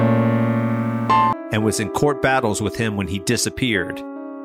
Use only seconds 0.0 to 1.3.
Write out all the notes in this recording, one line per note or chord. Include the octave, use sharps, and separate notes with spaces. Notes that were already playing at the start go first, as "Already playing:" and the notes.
Already playing: A#2 A3 C#4
A5 C6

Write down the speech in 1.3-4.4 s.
and was in court battles with him when he disappeared.